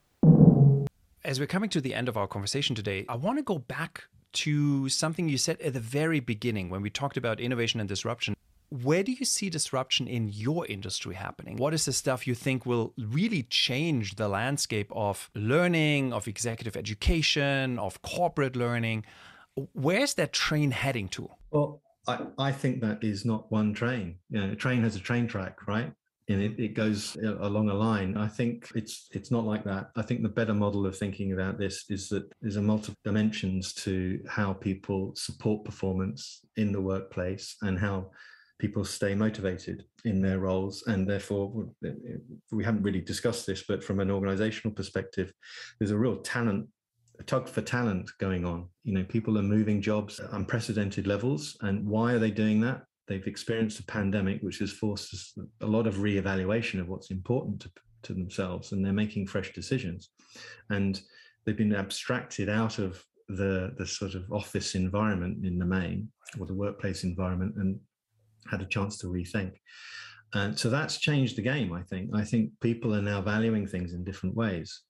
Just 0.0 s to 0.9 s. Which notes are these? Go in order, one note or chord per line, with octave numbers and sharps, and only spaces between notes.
D#3
D3
C#3